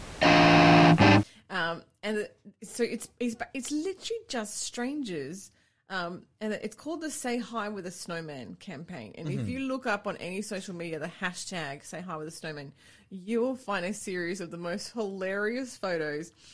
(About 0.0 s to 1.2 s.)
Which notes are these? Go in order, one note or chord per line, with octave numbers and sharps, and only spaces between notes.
E3 D4 F4 D#5
G#2 G3 D4 D#4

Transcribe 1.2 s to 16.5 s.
Um, and the, so it's, it's it's literally just strangers. Um, and it's called the Say Hi with a Snowman campaign. And if you look up on any social media the hashtag Say Hi with a Snowman, you will find a series of the most hilarious photos.